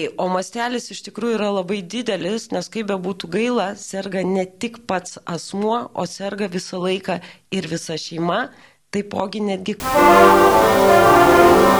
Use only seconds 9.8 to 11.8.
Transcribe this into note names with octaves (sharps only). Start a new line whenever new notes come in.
C4
G2 F3 D4
F4
G4
G4
A2 G3 A3
C4
F4
D2 C3 F3 G4
F4
F4
C4
A2 G3 C4